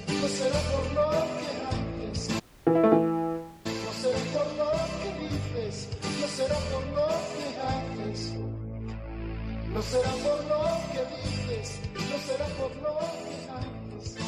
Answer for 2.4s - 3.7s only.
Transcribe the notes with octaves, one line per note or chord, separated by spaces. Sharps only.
E3
E4
A3
E3